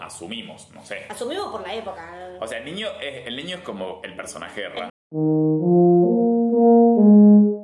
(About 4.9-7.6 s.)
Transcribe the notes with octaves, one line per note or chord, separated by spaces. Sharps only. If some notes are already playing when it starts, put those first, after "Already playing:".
D#3
F3
A#3
A#3
G#3